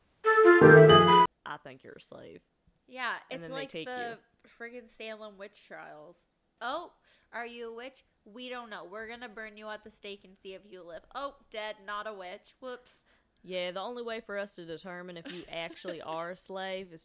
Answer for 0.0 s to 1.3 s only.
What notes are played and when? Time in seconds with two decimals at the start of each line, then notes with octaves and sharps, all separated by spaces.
0.25 A4
0.44 F4
0.61 D#3 G4 A4
0.74 E5
0.88 F3 G#4 F#7
1.07 B5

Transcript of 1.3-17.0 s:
I think you're a slave. Yeah, And it's like the friggin' Salem witch trials. Oh, are you a witch? We don't know. We're gonna burn you at the stake and see if you live. Oh, dead, not a witch. Whoops. Yeah, the only way for us to determine if you actually are a slave is